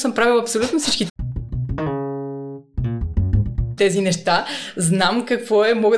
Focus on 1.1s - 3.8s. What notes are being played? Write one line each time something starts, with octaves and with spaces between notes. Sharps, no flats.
B2
A#2
B2
C#3
D#3
C#3
B2
A#2
E2
F#2
G#2
A#2
A#2